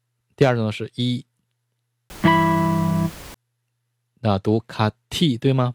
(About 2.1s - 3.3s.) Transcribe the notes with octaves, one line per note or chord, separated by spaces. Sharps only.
G2 E3 E4 A4 B5